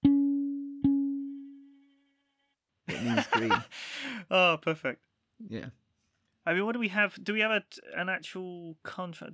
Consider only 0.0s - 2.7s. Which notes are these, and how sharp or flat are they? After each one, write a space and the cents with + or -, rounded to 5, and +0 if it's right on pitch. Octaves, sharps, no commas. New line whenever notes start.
C#4 +25
C#4 +5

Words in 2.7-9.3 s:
It means green. Oh, perfect. Yeah. I mean, what do we have? Do we have a, an actual contract?